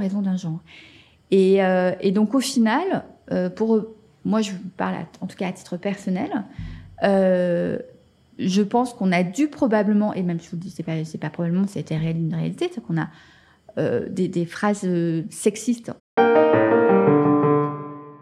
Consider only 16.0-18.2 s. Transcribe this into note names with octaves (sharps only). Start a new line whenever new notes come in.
A#3 G5
D#4
A2
A#3
G3
D3
D3
D3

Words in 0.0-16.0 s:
raison d'un genre. Et, euh, et, donc au final, euh, pour moi je parle en tout cas à titre personnel, euh, je pense qu'on a dû probablement, et même je vous dis c'est pas c'est pas probablement, c'était une réalité, c'est qu'on a des, des, phrases sexistes,